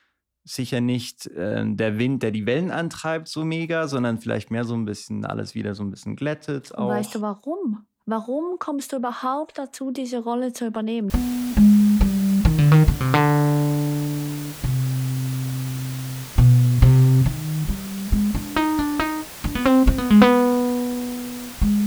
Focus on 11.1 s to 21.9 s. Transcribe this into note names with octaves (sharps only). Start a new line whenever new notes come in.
B3
G#3
G3
D#3
D3
D#3
D3
C3
D3
C3
B2
C3
D#3
G3
G#3
D4
D#4
D4
D#4
D4
B3
C4
C4
B3
G#3
B3
G#3